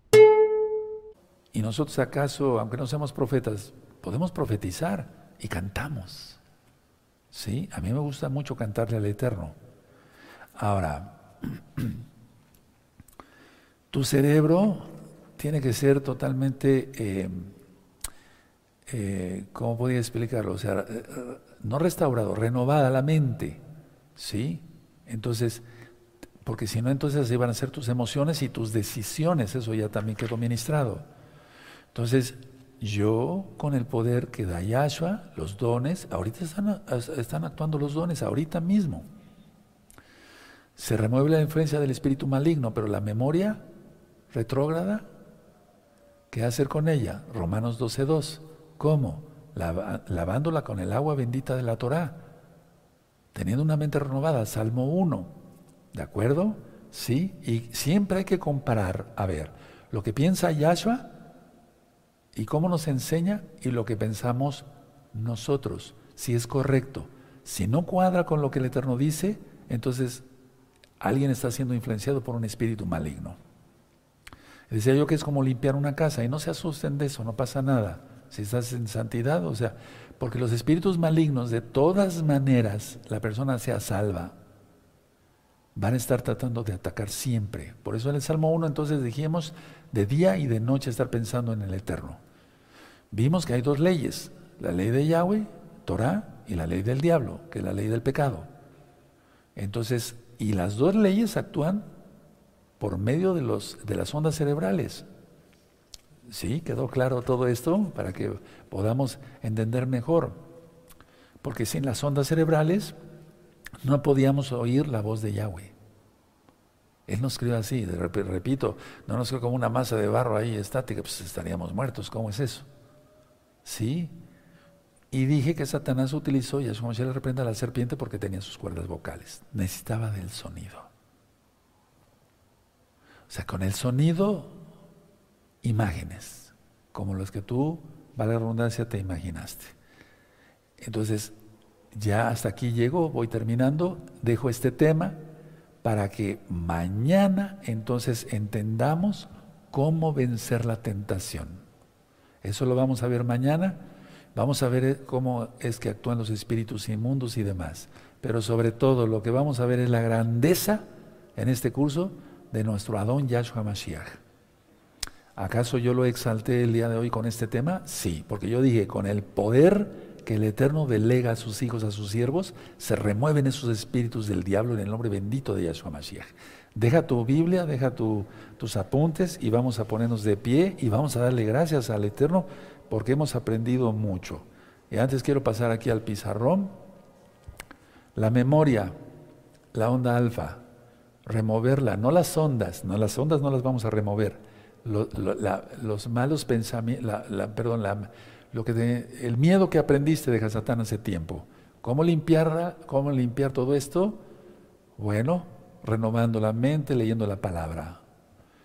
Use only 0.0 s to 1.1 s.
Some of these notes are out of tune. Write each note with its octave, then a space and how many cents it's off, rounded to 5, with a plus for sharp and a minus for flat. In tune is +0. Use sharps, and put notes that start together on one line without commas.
A4 -35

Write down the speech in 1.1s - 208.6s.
Y nosotros acaso, aunque no seamos profetas, podemos profetizar y cantamos. ¿Sí? A mí me gusta mucho cantarle al Eterno. Ahora, tu cerebro tiene que ser totalmente, eh, eh, ¿cómo podría explicarlo? O sea, eh, no restaurado, renovada la mente. ¿Sí? Entonces, porque si no, entonces se van a ser tus emociones y tus decisiones, eso ya también quedó ministrado. Entonces, yo con el poder que da Yahshua, los dones, ahorita están, actuando los dones, ahorita mismo. Se remueve la influencia del espíritu maligno, pero la memoria retrógrada, ¿qué hacer con ella? Romanos 12.2. ¿Cómo? lavándola con el agua bendita de la Torah, teniendo una mente renovada, Salmo 1. ¿De acuerdo? Sí, y siempre hay que comparar, a ver, lo que piensa Yahshua y cómo nos enseña y lo que pensamos nosotros, si es correcto. Si no cuadra con lo que el Eterno dice, entonces alguien está siendo influenciado por un espíritu maligno. Decía yo que es como limpiar una casa y no se asusten de eso, no pasa nada. Si estás en santidad, o sea, porque los espíritus malignos, de todas maneras, la persona sea salva, van a estar tratando de atacar siempre. Por eso en el Salmo 1 entonces dijimos de día y de noche estar pensando en el Eterno. Vimos que hay dos leyes, la ley de Yahweh, Torah, y la ley del diablo, que es la ley del pecado. Entonces, y las dos leyes actúan por medio de, los, de las ondas cerebrales. ¿Sí? ¿Quedó claro todo esto? Para que podamos entender mejor. Porque sin las ondas cerebrales no podíamos oír la voz de Yahweh. Él nos creó así, repito, no nos creó como una masa de barro ahí estática, pues estaríamos muertos. ¿Cómo es eso? Sí. Y dije que Satanás utilizó, y como se le reprenda a la serpiente porque tenía sus cuerdas vocales. Necesitaba del sonido. O sea, con el sonido, imágenes, como los que tú, vale la redundancia, te imaginaste. Entonces, ya hasta aquí llego, voy terminando, dejo este tema para que mañana entonces entendamos cómo vencer la tentación. Eso lo vamos a ver mañana. Vamos a ver cómo es que actúan los espíritus inmundos y demás. Pero sobre todo lo que vamos a ver es la grandeza en este curso de nuestro Adón Yahshua Mashiach. ¿Acaso yo lo exalté el día de hoy con este tema? Sí, porque yo dije, con el poder que el Eterno delega a sus hijos, a sus siervos, se remueven esos espíritus del diablo en el nombre bendito de Yahshua Mashiach. Deja tu Biblia, deja tus apuntes y vamos a ponernos de pie y vamos a darle gracias al Eterno porque hemos aprendido mucho. Y antes quiero pasar aquí al pizarrón. La memoria, la onda alfa, removerla, no las ondas, no las ondas no las vamos a remover. los malos pensamientos, la, perdón, la, lo que el miedo que aprendiste de Hasatán hace tiempo. ¿Cómo limpiar, ¿Cómo limpiar todo esto? Bueno, renovando la mente, leyendo la palabra.